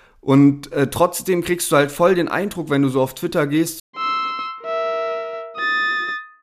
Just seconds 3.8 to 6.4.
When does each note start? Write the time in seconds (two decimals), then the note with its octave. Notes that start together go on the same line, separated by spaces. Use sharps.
3.96 C6 E6
4.62 A#4 E5
5.56 D#6 A6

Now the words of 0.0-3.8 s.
Und äh, trotzdem kriegst du halt voll den Eindruck, wenn du so auf Twitter gehst,